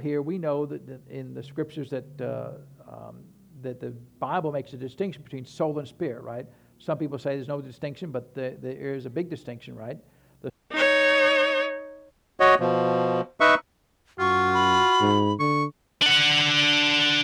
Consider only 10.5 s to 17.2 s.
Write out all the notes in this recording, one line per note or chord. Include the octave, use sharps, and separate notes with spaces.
D#4 C#5
F#4 C#5 D#5
B2 F3
D#4 B4 E5 C#6
F#2 F4 F#4 C#6
B5
G#2
D3 C#6
D4 F#5